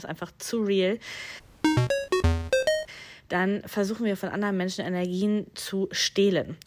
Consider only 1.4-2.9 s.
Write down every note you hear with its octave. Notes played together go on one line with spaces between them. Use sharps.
D#4
B2
C#5
F#4
E2
C5
D#5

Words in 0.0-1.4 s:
ist einfach zu real